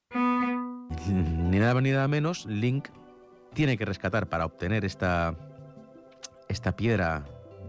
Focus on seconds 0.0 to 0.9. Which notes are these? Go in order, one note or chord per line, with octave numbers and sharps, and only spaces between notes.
B3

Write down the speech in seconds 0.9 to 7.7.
ni nada ni nada menos, Link tiene que rescatar para obtener esta, esta piedra